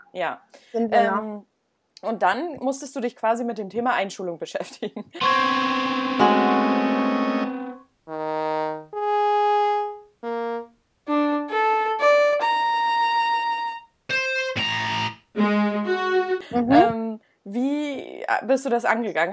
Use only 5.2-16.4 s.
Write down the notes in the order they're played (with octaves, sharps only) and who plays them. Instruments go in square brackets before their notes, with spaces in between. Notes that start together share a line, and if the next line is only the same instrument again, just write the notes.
[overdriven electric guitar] B3 C4 [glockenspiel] C6 C#6 G#6
[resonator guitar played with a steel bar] G#3 F#4 [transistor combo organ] A3 C#4 D#5
[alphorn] D#3
G#4
A#3
[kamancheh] D4
A4
D5
A#5
[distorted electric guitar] C5
A2 A#5
[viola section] G#3
F#4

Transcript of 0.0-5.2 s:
Ja. Sind wir ähm. Und dann musstest du dich quasi mit dem Thema Einschulung beschäftigen.